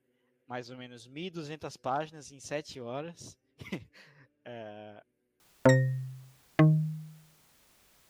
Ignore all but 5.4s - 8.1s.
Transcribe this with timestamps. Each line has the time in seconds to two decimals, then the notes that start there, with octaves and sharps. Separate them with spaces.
5.65 C3 A#6
6.59 D#3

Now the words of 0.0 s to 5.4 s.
mais ou menos 1.200 páginas em 7 horas, é,